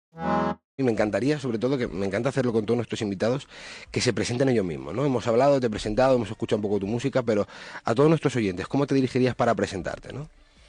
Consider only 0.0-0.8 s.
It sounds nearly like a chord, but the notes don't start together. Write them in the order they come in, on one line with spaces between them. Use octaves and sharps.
E3 E2 F#3 G#3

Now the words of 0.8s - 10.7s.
Y me encantaría, sobre todo, que me encanta hacerlo con todos nuestros invitados, que se presenten ellos mismos, ¿no? Hemos hablado, te he presentado, hemos escuchado un poco tu música, pero a todos nuestros oyentes, ¿cómo te dirigirías para presentarte, no?